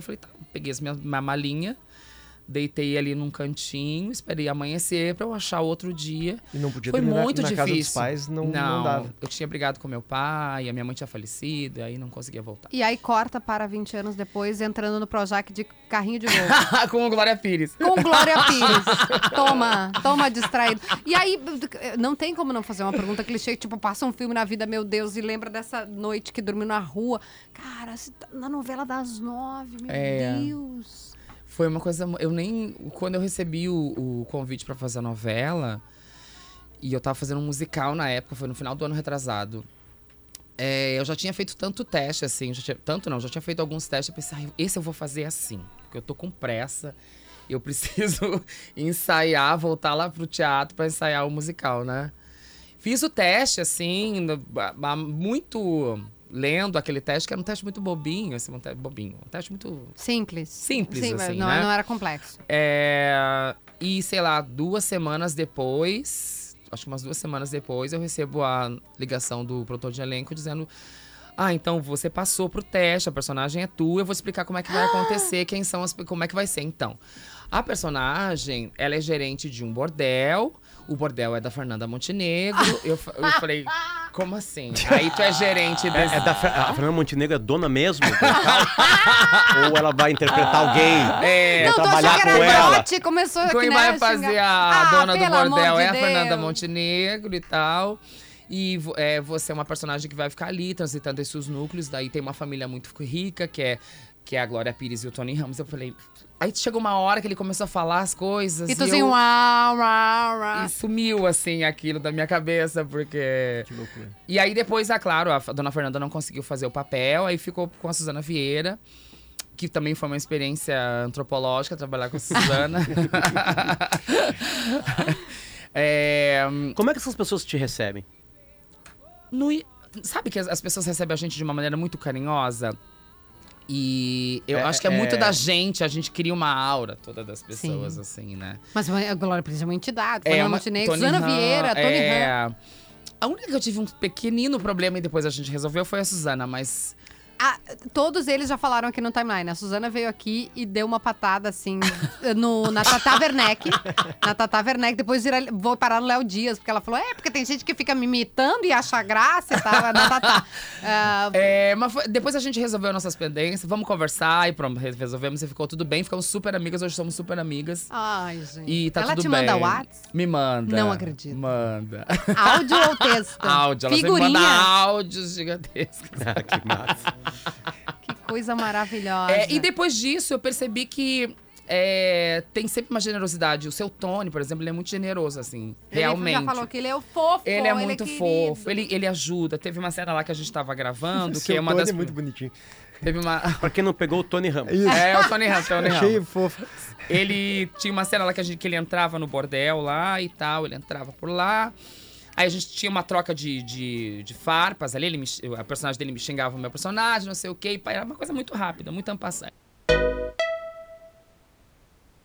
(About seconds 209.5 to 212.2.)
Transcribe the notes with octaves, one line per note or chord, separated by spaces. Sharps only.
G#1 B4 D#5
E5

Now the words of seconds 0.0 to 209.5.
Eu falei, tá. Peguei as minhas, minha malinha, deitei ali num cantinho, esperei amanhecer pra eu achar outro dia. E não podia Foi dormir na- muito na, difícil. casa dos pais, não, não, dava. Eu tinha brigado com meu pai, a minha mãe tinha falecido, e aí não conseguia voltar. E aí corta para 20 anos depois, entrando no Projac de carrinho de gol. com o Glória Pires. Com Glória Pires. Toma, toma distraído. E aí, não tem como não fazer uma pergunta clichê, tipo, passa um filme na vida, meu Deus, e lembra dessa noite que dormiu na rua. Cara, tá na novela das nove, meu É. Deus. Foi uma coisa. Eu nem. Quando eu recebi o, o convite pra fazer a novela, e eu tava fazendo um musical na época, foi no final do ano retrasado. é, eu já tinha feito tanto teste, assim, tinha- tanto não, já tinha feito alguns testes. Eu pensei, "Ai, esse eu vou fazer assim, porque eu tô com pressa. Eu preciso ensaiar, voltar lá pro teatro pra ensaiar o musical, né? Fiz o teste, assim, muito lendo aquele teste, que era um teste muito bobinho, assim, um teste bobinho. Um teste muito Simples. Simples, Sim, assim, não, né? não era complexo. é, e, sei lá, duas semanas depois, acho que umas duas semanas depois, eu recebo a ligação do produtor de elenco dizendo. Ah, então você passou pro teste, a personagem é tua, eu vou explicar como é que vai acontecer, quem são as. como é que vai ser. Então, a personagem, ela é gerente de um bordel, o bordel é da Fernanda Montenegro. eu, eu falei, como assim? Aí tu é gerente desse. É, é da Fer- a Fernanda Montenegro é dona mesmo? Ou ela vai interpretar alguém? É, Vai não, tô trabalhar com ela? trote, começou aqui, Quem né, vai a fazer a Ah, dona do bordel de é a Fernanda. Montenegro e tal. E é, você é uma personagem que vai ficar ali, transitando esses núcleos. Daí tem uma família muito rica, que é, que é a Glória Pires e o Tony Ramos. Eu falei. Aí chegou uma hora que ele começou a falar as coisas. E tu assim, eu- uau, uau, uau. e sumiu, assim, aquilo da minha cabeça, porque. Que loucura. E aí depois, é claro, a dona Fernanda não conseguiu fazer o papel, aí ficou com a Suzana Vieira, que também foi uma experiência antropológica trabalhar com a Suzana. é, Como é que essas pessoas te recebem? no sabe que as, as pessoas recebem a gente de uma maneira muito carinhosa? E eu É, acho que é, muito é. da gente, a gente cria uma aura toda das pessoas, assim, né? Mas a Glória Pires é uma entidade. Fernanda uma- Montenegro, Tony Susana Han, Vieira, Tony Han. é... A única que eu tive um pequenino problema e depois a gente resolveu foi a Suzana, mas Ah, todos eles já falaram aqui no timeline. A Suzana veio aqui e deu uma patada, assim, no, na Tata Werneck. na Tata Werneck. Depois vira- vou parar no Léo Dias, porque ela falou, é, porque tem gente que fica me imitando e acha graça e tal. Na Tata. Ah, É, mas foi- depois a gente resolveu nossas pendências, vamos conversar e pronto, re- resolvemos e ficou tudo bem. Ficamos super amigas, hoje somos super amigas. Ai, gente. E tá ela tudo te bem. manda WhatsApp? Me manda. Não acredito. Manda. Áudio ou texto? Áudio, ela Figurinha? manda áudios gigantescos. Ah, que massa. Que coisa maravilhosa. É, e depois disso, eu percebi que é, tem sempre uma generosidade. O seu Tony, por exemplo, ele é muito generoso, assim. Ele realmente. já falou que ele é o fofo. Ele é muito querido. fofo, ele, ele ajuda. Teve uma cena lá que a gente tava gravando, que é uma Tony das. é muito bonitinho. Teve uma. Pra quem não pegou, o Tony Ramos. É, o Tony Ramos, Tony Achei Ramos. fofo. Ele tinha uma cena lá que, a gente, que ele entrava no bordel lá e tal, ele entrava por lá. Aí a gente tinha uma troca de, de, de farpas ali, ele me, a personagem dele me xingava o meu personagem, não sei o quê. Era uma coisa muito rápida, muito ampassada.